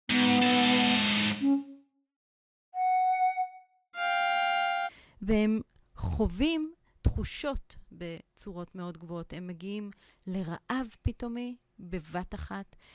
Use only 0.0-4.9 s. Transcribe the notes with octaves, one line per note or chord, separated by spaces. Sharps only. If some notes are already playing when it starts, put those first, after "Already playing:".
G#2 B3
G#2 A4
C#4
F#5
F5 G5